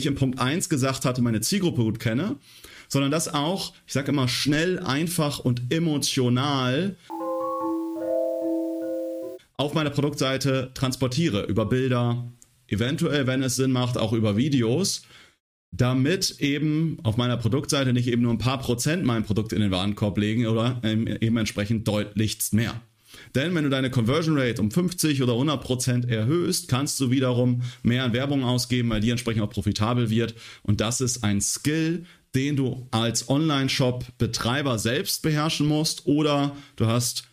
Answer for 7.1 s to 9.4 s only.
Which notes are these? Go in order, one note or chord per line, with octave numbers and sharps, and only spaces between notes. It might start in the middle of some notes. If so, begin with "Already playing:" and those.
Already playing: E4 G#5 A5
C5 C6
C#6
E4 A5
D#5
C5 E5
E4
C5
F#4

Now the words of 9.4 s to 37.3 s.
auf meiner Produktseite transportiere über Bilder, eventuell, wenn es Sinn macht, auch über Videos, damit eben auf meiner Produktseite nicht eben nur ein paar Prozent mein Produkt in den Warenkorb legen oder eben entsprechend deutlichst mehr. Denn wenn du deine Conversion Rate um 50 oder 100 Prozent erhöhst, kannst du wiederum mehr an Werbung ausgeben, weil die entsprechend auch profitabel wird. Und das ist ein Skill, den du als Online-Shop-Betreiber selbst beherrschen musst oder du hast